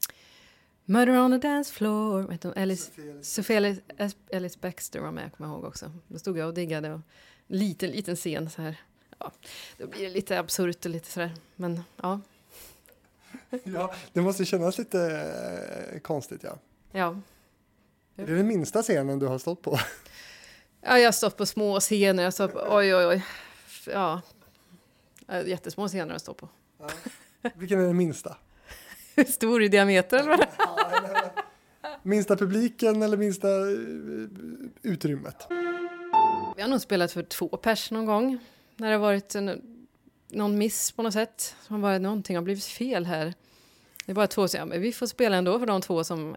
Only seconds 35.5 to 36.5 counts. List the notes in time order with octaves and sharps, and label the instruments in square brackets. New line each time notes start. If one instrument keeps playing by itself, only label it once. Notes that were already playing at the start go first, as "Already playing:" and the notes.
Already playing: [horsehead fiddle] F4
[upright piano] A5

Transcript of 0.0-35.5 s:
Murder on the dance floor. Heter hon? Alice, Sofia Alice, Alice Baxter var med, kommer jag ihåg också. Då stod jag och diggade. Och liten, liten scen så här. Ja, då blir det lite absurt och lite sådär. Men ja, Ja, det måste kännas lite eh, konstigt ja. ja. Är det den minsta scenen du har stått på? Ja, jag har stått på små scener. Jag har stått på, oj, oj, oj. Ja, Ja, jättesmå scener har jag stått på. Vilken är den minsta? Hur stor i diameter? eller vad? Minsta publiken eller minsta eh, utrymmet?